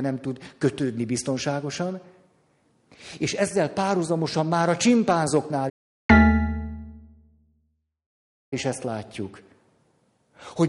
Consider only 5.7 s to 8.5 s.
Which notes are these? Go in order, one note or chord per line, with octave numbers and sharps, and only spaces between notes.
D#2 A3 G#5 F6 A6 B6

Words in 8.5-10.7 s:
is ezt látjuk. Hogy